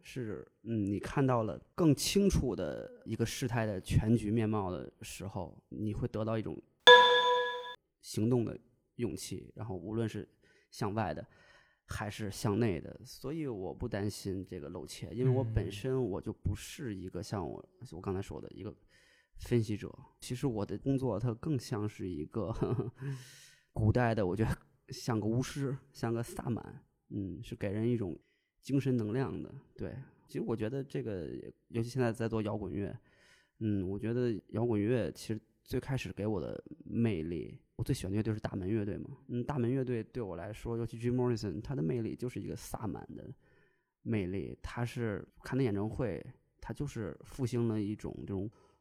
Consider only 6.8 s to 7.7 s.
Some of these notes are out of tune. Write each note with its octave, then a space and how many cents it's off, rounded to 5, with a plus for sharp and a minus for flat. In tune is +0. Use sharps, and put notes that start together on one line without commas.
B4 +0 B5 +0